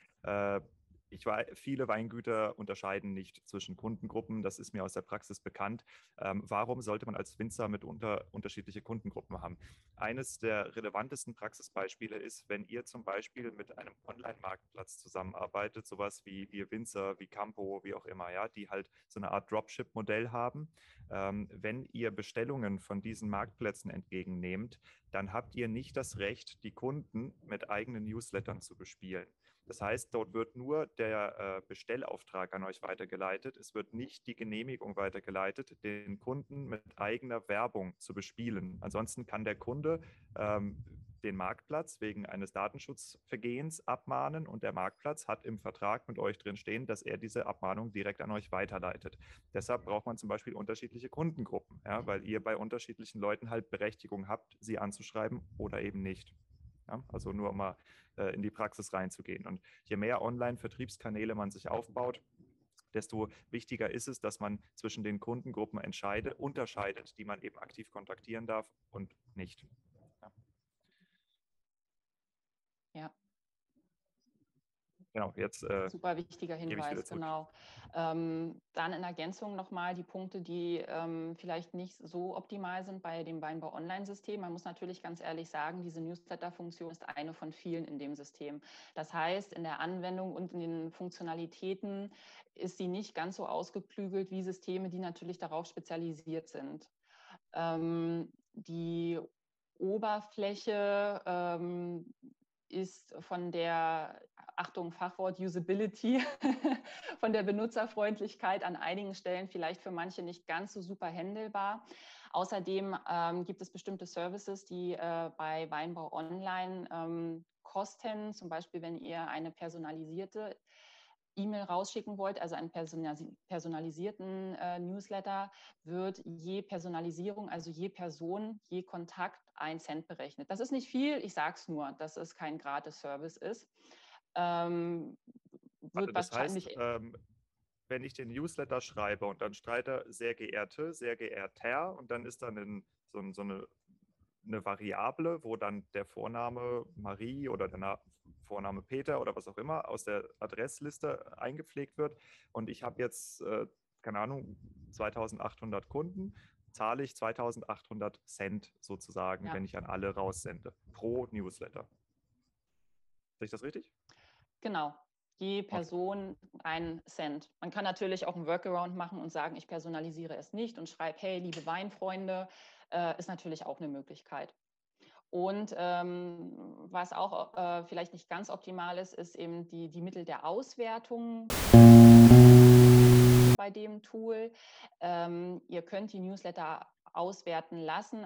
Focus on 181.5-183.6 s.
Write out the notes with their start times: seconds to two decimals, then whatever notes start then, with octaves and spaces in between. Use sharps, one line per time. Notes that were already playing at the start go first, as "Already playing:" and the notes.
181.74 A#2
182.31 B2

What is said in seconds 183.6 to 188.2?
bei dem Tool. Ähm, ihr könnt die Newsletter auswerten lassen.